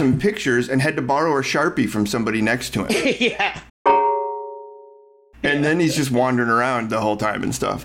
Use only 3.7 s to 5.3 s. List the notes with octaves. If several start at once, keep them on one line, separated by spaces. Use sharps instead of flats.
G4 G#4 C#5 F#5 A#5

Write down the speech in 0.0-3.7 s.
some pictures and had to borrow a sharpie from somebody next to him. yeah.